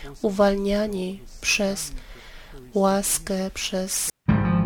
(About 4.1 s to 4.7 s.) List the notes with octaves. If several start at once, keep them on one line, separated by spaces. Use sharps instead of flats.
G#1 G#2 D#3 G3
F3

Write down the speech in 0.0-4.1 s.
uwalniani przez łaskę, przez